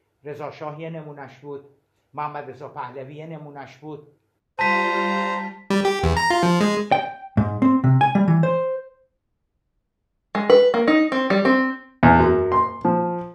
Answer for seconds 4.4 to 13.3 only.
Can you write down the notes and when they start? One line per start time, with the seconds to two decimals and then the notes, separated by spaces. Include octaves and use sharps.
4.59 G3 F4 C5 A5 A#5 B6
5.70 G3
5.85 G4
6.03 E2
6.17 A#5
6.30 F4
6.43 F3
6.60 G#3
6.92 G5
7.37 G#2
7.62 C4
7.84 C3
8.01 G#5
8.15 G3
8.28 E3
8.43 C5
10.35 G#3
10.50 B4
10.74 A#3
10.87 D#4
11.12 C4
11.30 G3
11.45 C4
12.03 E2
12.19 F#2
12.52 C6
12.85 F3